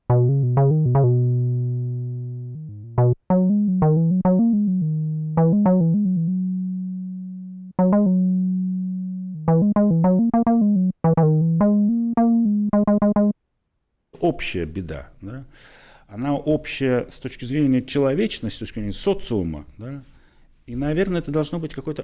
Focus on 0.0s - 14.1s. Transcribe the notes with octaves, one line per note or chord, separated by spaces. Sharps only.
B2
C#3
B2
C#3
D#3
B2
C#3
B2
D#3
G#2
A#2
B2
F#3
G#3
F#3
D#3
E3
F#3
F#3
A#3
G#3
F#3
D#3
E3
G#3
F#3
E3
G#3
F#3
E3
F#3
F#3
G#3
F#3
D#3
E3
G#3
G#3
E3
F#3
A#3
A#3
A#3
G#3
F#3
E3
E3
D#3
E3
G#3
A#3
A#3
G#3
G#3
G#3
G#3
G#3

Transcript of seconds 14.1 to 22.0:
общая беда. Да? Она общая с точки зрения человечности, с точки зрения социума. Да? И, наверное, это должно быть какое-то